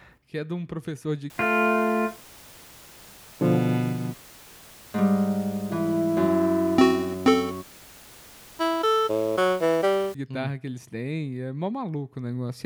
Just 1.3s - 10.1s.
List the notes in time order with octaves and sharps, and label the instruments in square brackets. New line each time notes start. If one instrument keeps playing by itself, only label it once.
[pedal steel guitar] A3 F4
[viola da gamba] B2 [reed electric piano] D3 F3
[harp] G#2 G3
[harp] E3 [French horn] E4
[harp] F#2
[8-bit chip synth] C4 F#4
[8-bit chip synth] C4 A4 [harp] C#6
[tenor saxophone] E4
A4
A2
F#3
E3
G3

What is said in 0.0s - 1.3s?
Que é de um professor de Hum.